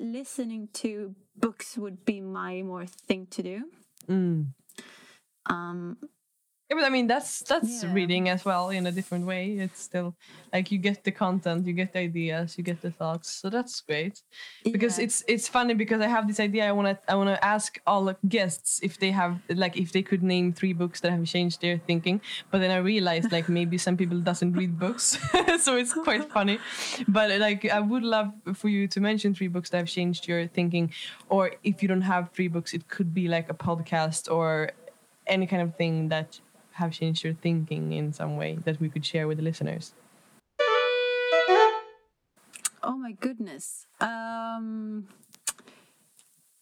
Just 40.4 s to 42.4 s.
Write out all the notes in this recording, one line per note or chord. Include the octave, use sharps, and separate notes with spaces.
B4 D5
A4
B4
E5
F#4
A4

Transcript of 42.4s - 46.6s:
oh my goodness. Um,